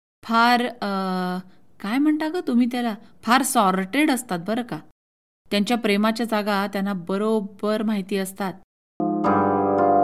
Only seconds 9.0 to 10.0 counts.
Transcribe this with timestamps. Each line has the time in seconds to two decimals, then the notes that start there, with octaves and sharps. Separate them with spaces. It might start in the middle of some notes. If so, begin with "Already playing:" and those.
Already playing: G#2 F3
9.24 G2 D3 G3 G#4
9.78 F4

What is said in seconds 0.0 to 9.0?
फार काय म्हणता ग तुम्ही त्याला? फार सॉर्टेड असतात बरं का. त्यांच्या प्रेमाच्या जागा त्यांना बरोबर माहिती असतात.